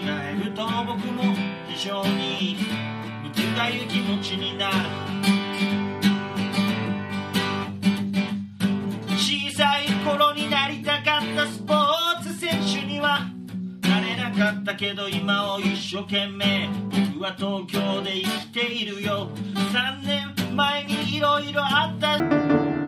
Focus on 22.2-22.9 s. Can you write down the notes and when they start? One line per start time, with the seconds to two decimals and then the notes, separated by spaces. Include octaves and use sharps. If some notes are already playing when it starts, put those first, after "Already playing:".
Already playing: E2 D3 E4
22.31 D4
22.49 E2 D3 D4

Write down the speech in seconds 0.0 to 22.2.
えると僕も非常に難い気持ちになる。小さい頃になりたかったスポーツ選手にはなれなかったけど今を一生懸命僕は東京で生きているよ。3年前にいろいろあった。